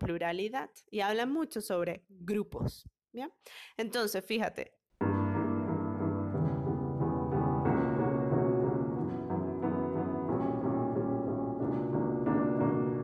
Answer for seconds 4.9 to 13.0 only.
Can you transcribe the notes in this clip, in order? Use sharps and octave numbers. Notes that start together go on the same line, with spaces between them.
G2 E3 A#3
G2 E3 A#3
G2 E3 A#3
G2 E3 A#3
E1 E2 C#3 G3 B3
E1 E2 C#3 G3 B3
E1 E2 C#3 G3 B3
E1 E2 C#3 G3 B3
C#2 B2 A#3 C#4 F#4
C#2 B2 A#3 C#4 F#4
C#2 B2 A#3 C#4 F#4
C#2 B2 A#3 C#4 F#4
F#2 E3 B3
F#2 E3 B3
F#2 E3 B3
F#2 E3 B3
B1 A#2 G3 C#4
B1 A#2 G3 C#4
B1 A#2 G3 C#4
B1 A#2 G3 C#4
C#2 B2 A#3 D4
C#2 B2 A#3 D4
C#2 B2 A#3 D4
C#2 B2 A#3 D4